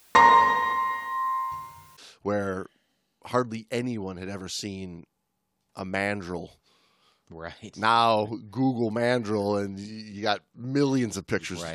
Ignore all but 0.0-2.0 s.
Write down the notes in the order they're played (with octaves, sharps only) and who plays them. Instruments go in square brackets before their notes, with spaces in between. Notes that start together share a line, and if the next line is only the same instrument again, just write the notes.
[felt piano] A#5 C6 A#6